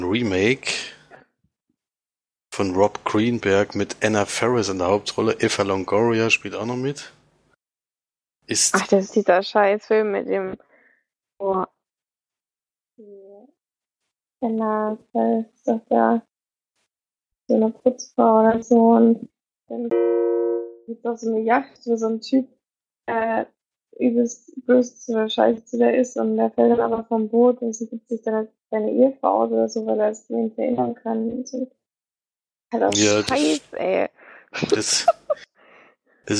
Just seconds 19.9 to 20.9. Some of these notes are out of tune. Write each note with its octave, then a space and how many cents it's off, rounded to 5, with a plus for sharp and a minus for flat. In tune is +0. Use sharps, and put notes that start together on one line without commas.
F4 +0 A#4 +0 C#5 +0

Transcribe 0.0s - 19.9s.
Remake von Rob Greenberg mit Anna Ferris in der Hauptrolle. Eva Longoria spielt auch noch mit. Ist Ach, das ist dieser Scheißfilm mit dem oh. Anna Ferris ist doch da so eine Putzfrau oder so und dann